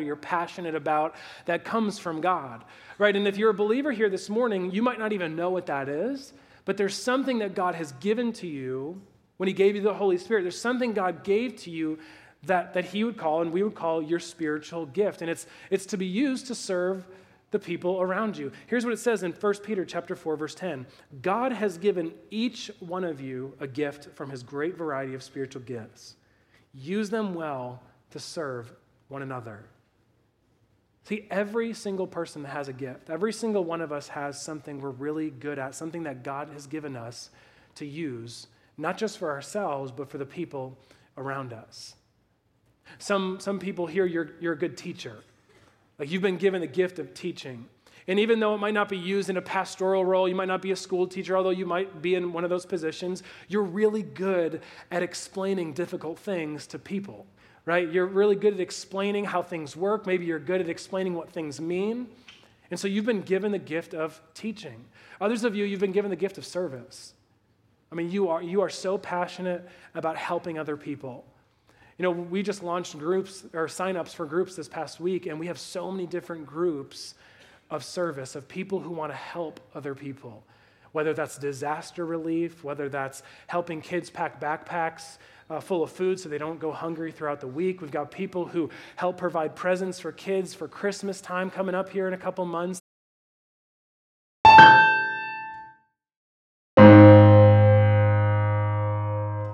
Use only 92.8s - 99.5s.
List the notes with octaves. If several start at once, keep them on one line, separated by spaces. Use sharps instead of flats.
A5
G6
G#2 C4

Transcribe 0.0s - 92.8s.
you're passionate about that comes from God, right? And if you're a believer here this morning, you might not even know what that is, but there's something that God has given to you when He gave you the Holy Spirit. There's something God gave to you that, that He would call and we would call your spiritual gift. And it's, it's to be used to serve the people around you. Here's what it says in 1 Peter chapter 4 verse 10. God has given each one of you a gift from his great variety of spiritual gifts. Use them well to serve one another. See, every single person has a gift. Every single one of us has something we're really good at, something that God has given us to use, not just for ourselves, but for the people around us. Some, some people here, you're, you're a good teacher. Like you've been given the gift of teaching. And even though it might not be used in a pastoral role, you might not be a school teacher, although you might be in one of those positions, you're really good at explaining difficult things to people, right? You're really good at explaining how things work. Maybe you're good at explaining what things mean. And so you've been given the gift of teaching. Others of you, you've been given the gift of service. I mean, you are, you are so passionate about helping other people. You know, we just launched groups or signups for groups this past week, and we have so many different groups of service, of people who want to help other people, whether that's disaster relief, whether that's helping kids pack backpacks uh, full of food so they don't go hungry throughout the week. We've got people who help provide presents for kids for Christmas time coming up here in a couple months